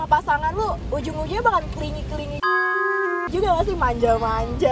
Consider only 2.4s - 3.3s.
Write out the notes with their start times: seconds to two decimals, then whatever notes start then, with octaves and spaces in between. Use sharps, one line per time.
2.43 F#4 C6 D#6 G#6
2.74 G4
3.06 F4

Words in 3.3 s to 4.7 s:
juga gak sih? Manja-manja